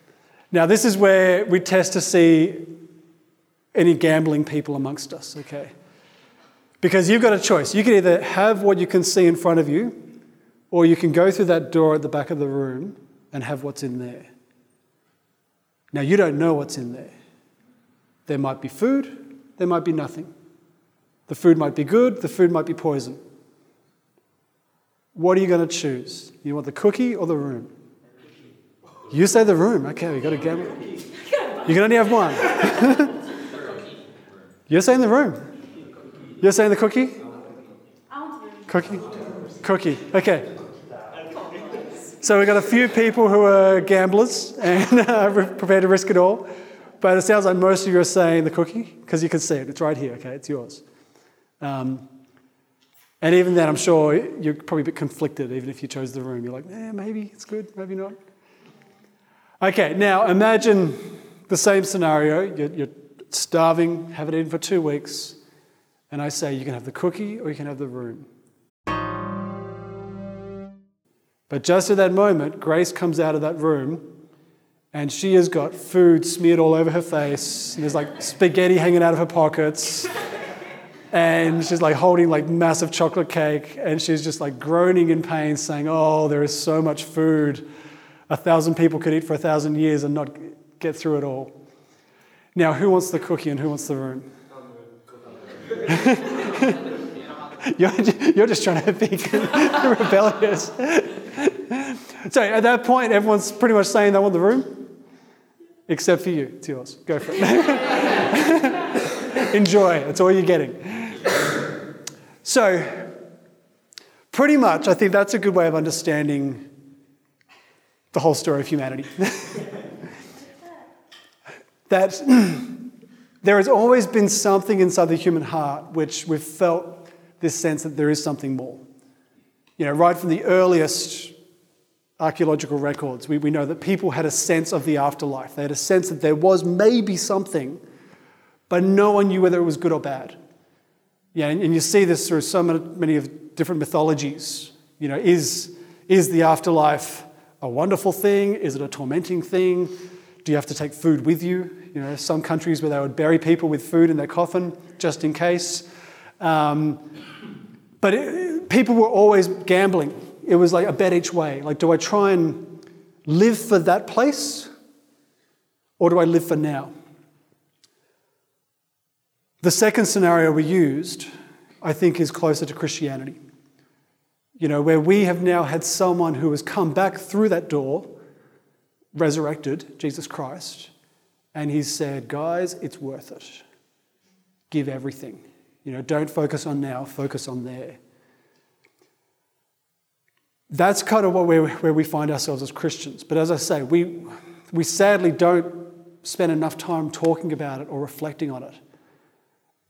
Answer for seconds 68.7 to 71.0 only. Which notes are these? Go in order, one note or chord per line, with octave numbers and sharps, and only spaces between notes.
A1 F3 G3 D#4 C#5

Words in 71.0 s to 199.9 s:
But just at that moment, Grace comes out of that room and she has got food smeared all over her face. And there's like spaghetti hanging out of her pockets. And she's like holding like massive chocolate cake. And she's just like groaning in pain, saying, Oh, there is so much food. A thousand people could eat for a thousand years and not get through it all. Now, who wants the cookie and who wants the room? you're, you're just trying to be rebellious. so at that point, everyone's pretty much saying they want the room, except for you. It's yours. Go for it. Enjoy. That's all you're getting. So, pretty much, I think that's a good way of understanding the whole story of humanity. that there has always been something inside the human heart which we've felt this sense that there is something more. You know, right from the earliest archaeological records, we, we know that people had a sense of the afterlife. They had a sense that there was maybe something, but no one knew whether it was good or bad. Yeah, and, and you see this through so many, many of different mythologies. You know, is, is the afterlife a wonderful thing? Is it a tormenting thing? Do you have to take food with you? You know, some countries where they would bury people with food in their coffin just in case. Um, but it, people were always gambling. It was like a bet each way. Like, do I try and live for that place or do I live for now? The second scenario we used, I think, is closer to Christianity. You know, where we have now had someone who has come back through that door, resurrected, Jesus Christ, and he's said, guys, it's worth it. Give everything. You know, don't focus on now, focus on there. That's kind of what we're, where we find ourselves as Christians. But as I say, we, we sadly don't spend enough time talking about it or reflecting on it.